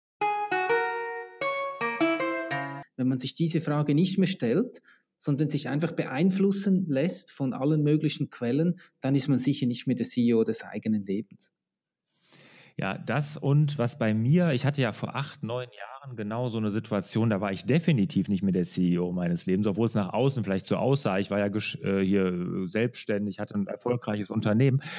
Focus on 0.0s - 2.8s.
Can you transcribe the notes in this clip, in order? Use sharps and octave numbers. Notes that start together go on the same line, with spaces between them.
G#4
F#4
A#4
C#5
A#3
E4
C5
C#3